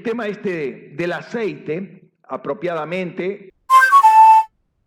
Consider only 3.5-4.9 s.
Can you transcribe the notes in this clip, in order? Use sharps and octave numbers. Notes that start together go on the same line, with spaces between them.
C6
G6
C#6
A5